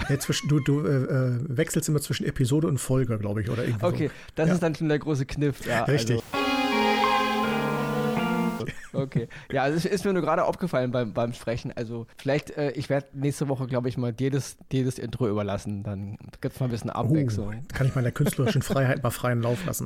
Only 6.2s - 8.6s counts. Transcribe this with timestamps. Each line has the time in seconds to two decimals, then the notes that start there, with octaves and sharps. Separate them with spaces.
6.34 C4 C#4 G#4
6.72 A3 A#4
7.04 C5 C6
7.43 D3 G#3 A#4
7.74 B3
8.17 F3 A#3 F5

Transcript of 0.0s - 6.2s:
Ja, zwischen, du du äh, äh, wechselst immer zwischen Episode und Folge, glaube ich, oder irgendwie Okay, so. das Ja. ist dann schon der große Kniff. Ja, Richtig.